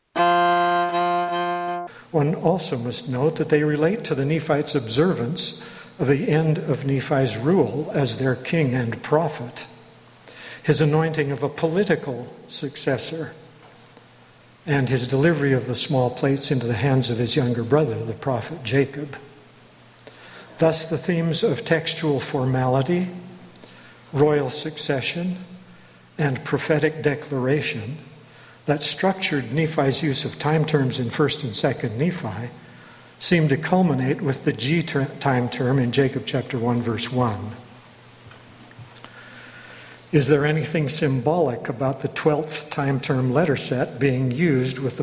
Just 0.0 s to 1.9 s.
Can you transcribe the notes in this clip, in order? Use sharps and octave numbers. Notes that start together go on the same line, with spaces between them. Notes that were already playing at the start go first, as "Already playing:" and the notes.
F3
F3
F3